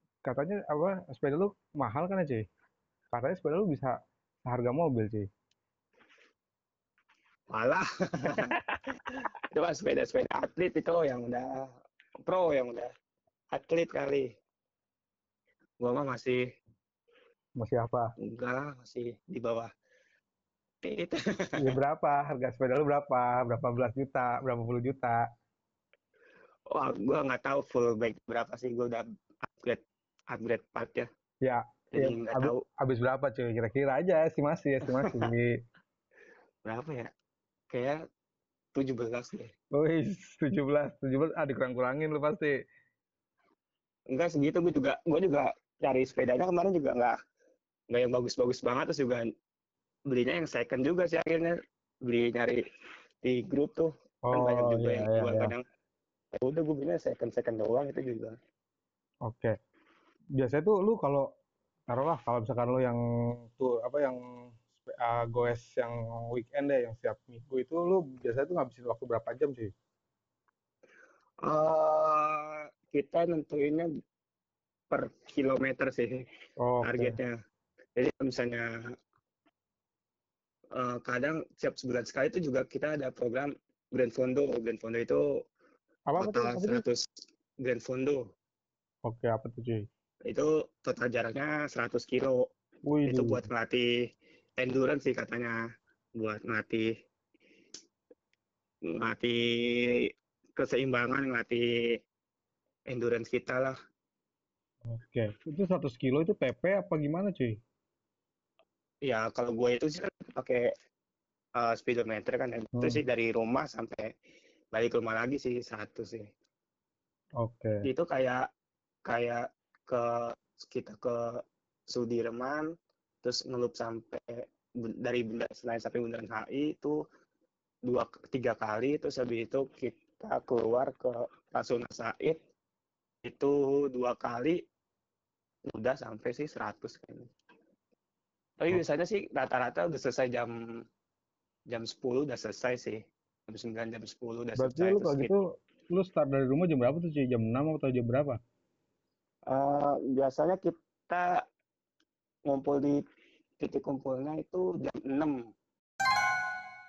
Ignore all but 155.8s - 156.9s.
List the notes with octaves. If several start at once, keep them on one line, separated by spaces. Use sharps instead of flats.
G5
C6
G#5
F#5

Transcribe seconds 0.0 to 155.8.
Katanya apa sepeda lu mahal kan ya cuy katanya sepeda lu bisa harga mobil cuy. Malah itu kan sepeda sepeda atlet itu yang udah pro yang udah atlet kali. Gua mah masih masih apa? Enggak masih di bawah. Tit ya berapa? Harga sepeda lu berapa? Berapa belas juta? Berapa puluh juta? Wah gua nggak tahu full bike berapa sih. Gua udah upgrade upgrade part ya ya ya jadi nggak habis, tahu. habis berapa cuy? Kira-kira aja estimasi estimasi berapa ya? Kayak 17 deh. Wih, 17, 17, ah dikurang-kurangin lu pasti. enggak segitu gue juga gue juga cari sepedanya. Kemarin juga nggak nggak yang bagus-bagus banget. Terus juga belinya yang second juga sih akhirnya. Beli nyari di grup tuh. Kan banyak Oh, juga iya, yang iya, jual iya. kadang. Ya udah gue belinya second second doang. Itu juga. Oke. Biasanya tuh lu kalau taruhlah kalau misalkan lu yang tuh apa yang ah, goes yang weekend deh, yang setiap minggu itu lu biasanya tuh ngabisin waktu berapa jam sih? eh kita nentuinnya per kilometer sih Oh, targetnya jadi misalnya eh, kadang setiap sebulan sekali itu juga kita ada program Grand Fondo Grand Fondo itu Apa total Apa tuh? 100 Grand Fondo Oke, apa tuh cuy? Itu total jaraknya 100 kilo Wih, itu buat ngelatih endurance sih katanya buat ngelatih ngelatih keseimbangan ngelatih endurance kita lah Oke. Itu 100 kilo itu PP apa gimana cuy? ya kalau gue itu sih kan pakai eh, speedometer kan itu Hmm. sih dari rumah sampai balik ke rumah lagi sih satu sih Oke. itu kayak kayak ke kita ke Sudirman terus ngelup sampai dari Bundaran Senayan sampai Bundaran HI itu dua tiga kali terus habis itu kita keluar ke Rasuna Said itu dua kali udah sampai sih 100 kayaknya. Tapi Oh. biasanya sih rata-rata udah selesai jam jam 10 udah selesai sih. Jam 9 jam 10 udah Berarti selesai lu terus kalau gitu lu start dari rumah jam berapa tuh cuy? Jam 6 atau jam berapa? Eh, biasanya kita ngumpul di titik kumpulnya itu jam 6.